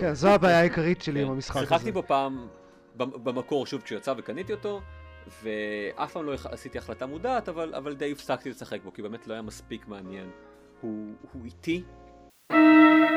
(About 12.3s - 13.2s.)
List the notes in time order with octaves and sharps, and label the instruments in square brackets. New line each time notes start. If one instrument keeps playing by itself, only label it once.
[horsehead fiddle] D#4 E5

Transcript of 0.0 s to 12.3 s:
כן, זו הבעיה העיקרית שלי עם המשחק הזה. שיחקתי בו פעם במ- במקור שוב כשהוא יצא וקניתי אותו ואף פעם לא עשיתי החלטה מודעת אבל אבל די הפסקתי לשחק בו כי באמת לא היה מספיק מעניין. הוא, הוא איטי